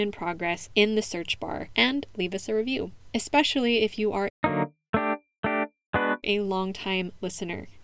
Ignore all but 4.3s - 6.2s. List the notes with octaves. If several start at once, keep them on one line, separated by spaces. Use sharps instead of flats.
D3 F#3 A#3 D#4
A3 D4 G4
A3 D4 G4
G#3 B3 D4 F#4 B4